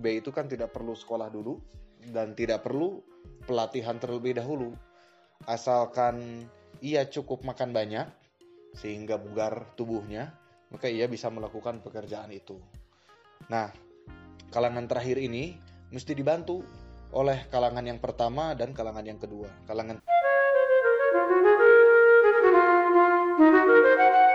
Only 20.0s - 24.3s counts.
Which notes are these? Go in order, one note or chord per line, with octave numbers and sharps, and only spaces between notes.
F5
C#5
C5
C5
A#4
C#5
F4
F#4
G#4
A#4
G#4
A#4
F#4
F4
F4
D#4
F#4
A#4
C5
F#5
F#5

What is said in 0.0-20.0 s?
B itu kan tidak perlu sekolah dulu dan tidak perlu pelatihan terlebih dahulu. Asalkan ia cukup makan banyak sehingga bugar tubuhnya, maka ia bisa melakukan pekerjaan itu. Nah, kalangan terakhir ini mesti dibantu oleh kalangan yang pertama dan kalangan yang kedua, kalangan